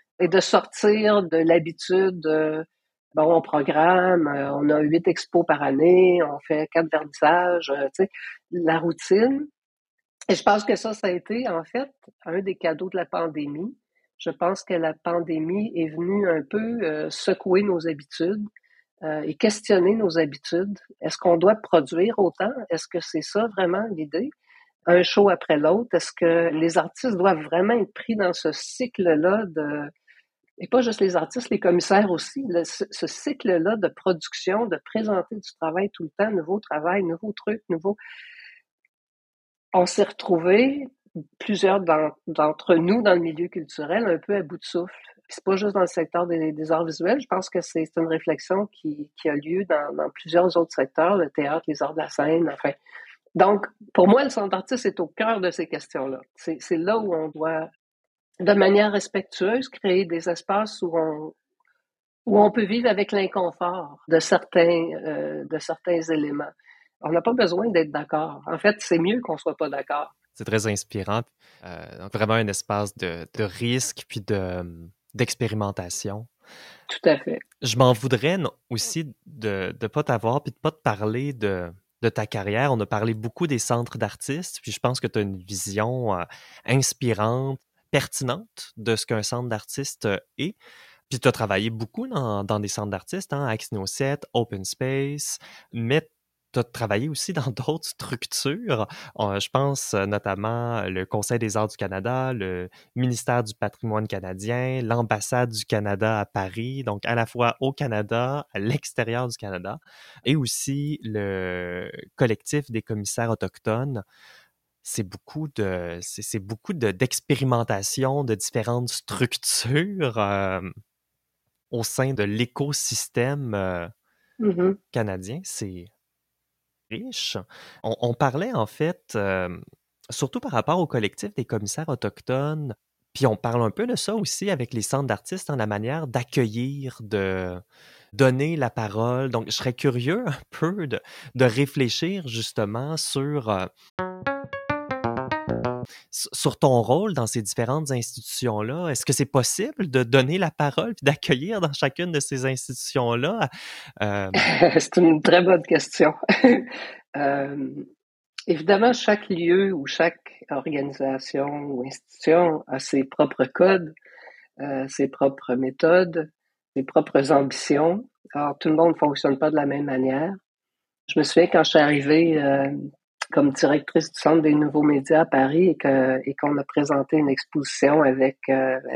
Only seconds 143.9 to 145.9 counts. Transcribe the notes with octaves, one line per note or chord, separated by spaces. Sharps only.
F#3
C#4
C#5
D4
C4
A#2
C3
D#4
A#1
B2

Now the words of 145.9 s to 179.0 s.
sur ton rôle dans ces différentes institutions-là. Est-ce que c'est possible de donner la parole puis d'accueillir dans chacune de ces institutions-là? Euh, c'est une très bonne question. Évidemment, chaque lieu ou chaque organisation ou institution a ses propres codes, euh, ses propres méthodes, ses propres ambitions. Alors, tout le monde ne fonctionne pas de la même manière. Je me souviens quand je suis arrivée euh, comme directrice du Centre des nouveaux médias à Paris et qu'on et qu'on a présenté une exposition avec euh,